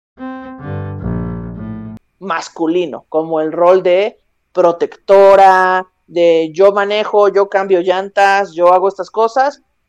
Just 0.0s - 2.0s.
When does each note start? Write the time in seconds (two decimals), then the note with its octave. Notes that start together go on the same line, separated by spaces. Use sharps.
0.18 C4
0.60 G2 D3
1.00 A#1
1.55 A2